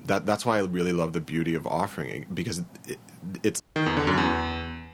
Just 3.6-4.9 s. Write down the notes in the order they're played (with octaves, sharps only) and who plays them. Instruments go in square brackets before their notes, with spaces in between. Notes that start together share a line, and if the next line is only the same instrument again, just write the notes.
[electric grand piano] D#3
E2
D3
F#2
E2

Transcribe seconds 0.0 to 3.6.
that that's why I really love the beauty of offering it, because it, it's